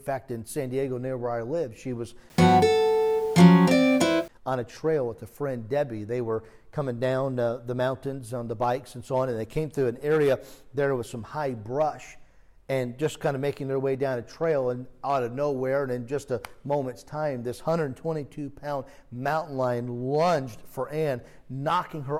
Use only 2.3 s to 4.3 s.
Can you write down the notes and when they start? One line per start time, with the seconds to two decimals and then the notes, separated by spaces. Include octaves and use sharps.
2.38 G2 F3 B3 F#4 F#5
2.62 A4
3.36 F3 F#3 C#4
3.67 C4 D5
4.00 E4 B4 C5